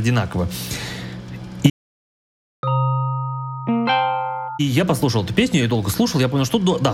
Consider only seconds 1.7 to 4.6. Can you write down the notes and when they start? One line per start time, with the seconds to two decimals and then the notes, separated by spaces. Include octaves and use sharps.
2.63 C3 A#5 D#6
3.68 A#3
3.87 C5 G5 A5 F6